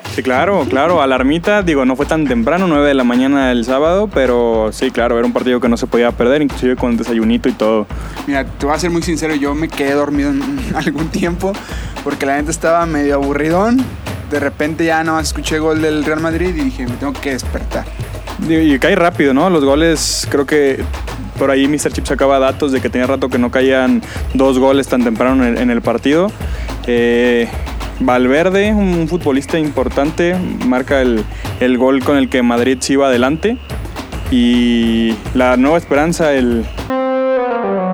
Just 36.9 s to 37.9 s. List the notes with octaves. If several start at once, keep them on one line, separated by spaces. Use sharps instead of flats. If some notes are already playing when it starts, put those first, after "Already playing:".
Already playing: C4
B3
A#3
G3
F#3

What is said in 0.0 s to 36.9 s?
Sí, claro, claro, alarmita, digo, no fue tan temprano, 9 de la mañana del sábado, pero sí, claro, era un partido que no se podía perder, inclusive con desayunito y todo. Mira, te voy a ser muy sincero, yo me quedé dormido en algún tiempo porque la gente estaba medio aburridón. De repente ya no escuché gol del Real Madrid y dije, me tengo que despertar. Y cae rápido, ¿no? Los goles, creo que por ahí Mr. Chip sacaba datos de que tenía rato que no caían dos goles tan temprano en el, en el partido. Eh, Valverde, un futbolista importante, marca el, el gol con el que Madrid se iba adelante. Y la nueva esperanza, el,